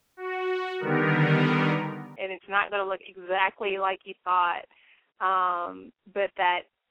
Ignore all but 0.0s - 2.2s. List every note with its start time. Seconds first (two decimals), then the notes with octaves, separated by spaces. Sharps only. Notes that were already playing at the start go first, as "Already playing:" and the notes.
0.17 F#4
0.79 D3 D#3 G3 B3 A#4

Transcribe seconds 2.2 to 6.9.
and it's not going to look exactly like you thought. Um, but that